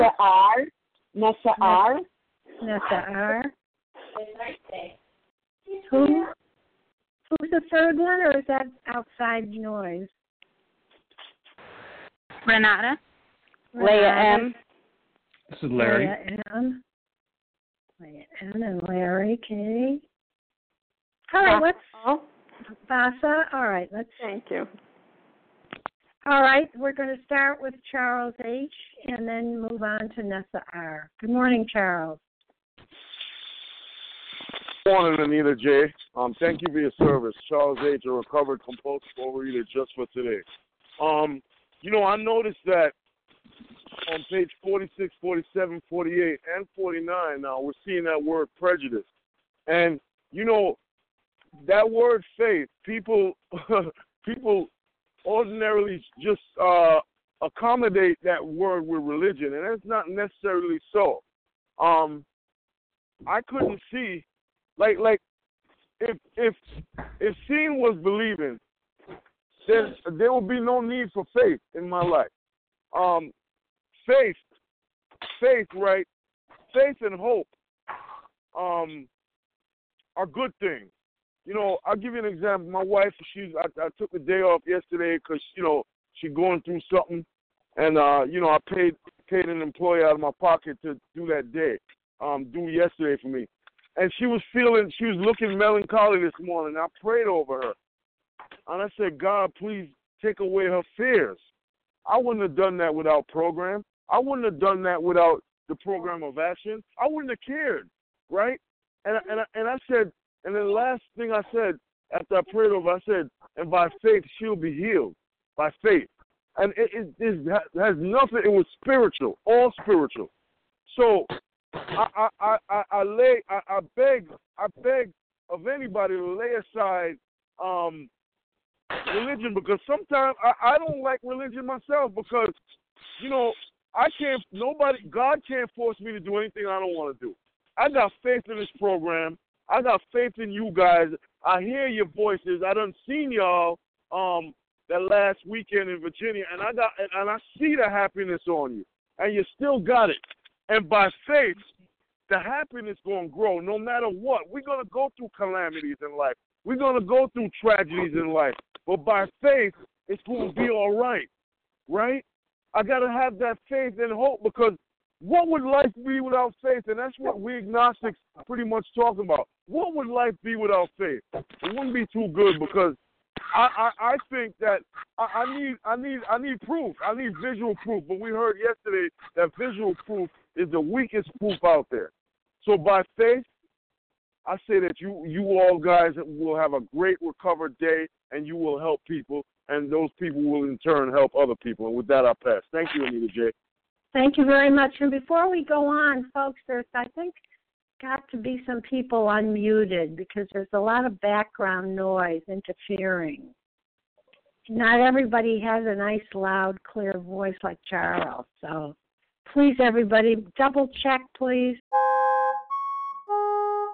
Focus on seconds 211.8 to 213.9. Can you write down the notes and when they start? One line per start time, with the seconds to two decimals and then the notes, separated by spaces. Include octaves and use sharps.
211.93 C5 G#5
212.71 C#6
213.29 G#4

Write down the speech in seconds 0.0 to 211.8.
Nessa R. Nessa R. Nessa R. Who? Who's the third one, or is that outside noise? Renata. Leah M. This is Larry. Leah M. Leah M. and Larry K. All right, let's. Vasa. All right, let's. Thank you. All right, we're going to start with Charles H. and then move on to Nessa R. Good morning, Charles. Good morning, Anita J. Um, thank you for your service. Charles H., a recovered compulsive overeater just for today. Um, you know, I noticed that on page 46, 47, 48, and 49 now, we're seeing that word prejudice. And, you know, that word faith, people people ordinarily just uh, accommodate that word with religion, and that's not necessarily so. Um, I couldn't see, like, like if if if seeing was believing, then there would be no need for faith in my life. Um, faith, faith, right? Faith and hope um, are good things you know, I'll give you an example. My wife, she's I, I took a day off yesterday because you know she's going through something, and uh, you know I paid paid an employee out of my pocket to do that day, um, do yesterday for me, and she was feeling, she was looking melancholy this morning. I prayed over her, and I said, God, please take away her fears. I wouldn't have done that without program. I wouldn't have done that without the program of action. I wouldn't have cared, right? And and and I said, and then the last thing I said after I prayed over, I said, and by faith she'll be healed. By faith. And it, it, it has nothing, it was spiritual, all spiritual. So I, I, I, I lay, I, I beg, I beg of anybody to lay aside um, religion because sometimes I, I don't like religion myself because you know, I can't. Nobody, God can't force me to do anything I don't want to do. I got faith in this program. I got faith in you guys. I hear your voices. I done seen y'all um that last weekend in Virginia, and I got and I see the happiness on you, and you still got it. And by faith, the happiness gonna grow no matter what. We're gonna go through calamities in life. We're gonna go through tragedies in life, but by faith, it's gonna be all right, right? I gotta have that faith and hope because what would life be without faith? And that's what we agnostics pretty much talking about. What would life be without faith? It wouldn't be too good because I, I, I think that I, I need I need I need proof. I need visual proof. But we heard yesterday that visual proof is the weakest proof out there. So by faith, I say that you you all guys will have a great recovered day and you will help people and those people will in turn help other people. And with that I pass. Thank you, Anita J. Thank you very much. And before we go on, folks, there's I think got to be some people unmuted because there's a lot of background noise interfering. Not everybody has a nice, loud, clear voice like Charles. So please, everybody, double check, please,